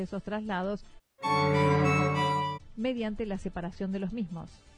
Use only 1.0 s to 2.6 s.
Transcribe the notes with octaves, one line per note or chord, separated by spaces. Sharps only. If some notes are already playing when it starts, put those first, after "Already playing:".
F#2 D3 G3 C#4 A5 C#6
B5 D6
C#6 E6
B5 D6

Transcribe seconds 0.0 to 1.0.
esos traslados